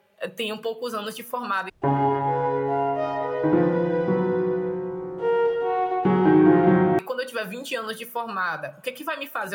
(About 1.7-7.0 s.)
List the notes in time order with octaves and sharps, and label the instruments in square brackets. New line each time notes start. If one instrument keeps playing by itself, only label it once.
[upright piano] C#3 [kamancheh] G#4
[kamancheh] B4
F5
D#5
B4
[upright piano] D#3
F3
F#3
[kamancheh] A#4
F#4
[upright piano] F#3 [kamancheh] G#4
[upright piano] D#3
[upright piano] F3 [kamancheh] F4
[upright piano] F#3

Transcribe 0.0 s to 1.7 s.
tenho poucos anos de formada.